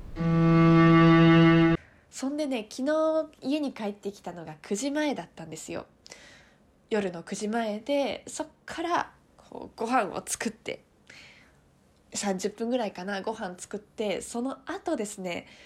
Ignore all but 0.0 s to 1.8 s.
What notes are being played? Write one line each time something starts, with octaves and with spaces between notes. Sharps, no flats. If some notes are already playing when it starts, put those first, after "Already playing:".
E3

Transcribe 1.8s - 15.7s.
そんでね昨日家に帰ってきたのが9時前だったんですよ。夜の9時前でそっからこうご飯を作って 30分ぐらいかなご飯作ってその後ですね